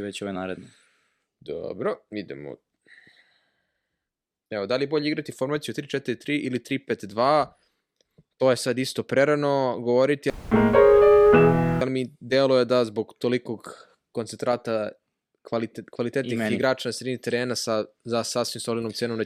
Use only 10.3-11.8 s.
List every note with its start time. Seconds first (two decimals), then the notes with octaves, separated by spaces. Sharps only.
10.51 A2 G#3 A#3
10.73 G#4 A#4 C5 C#5
11.02 D5
11.33 B1 E3 E7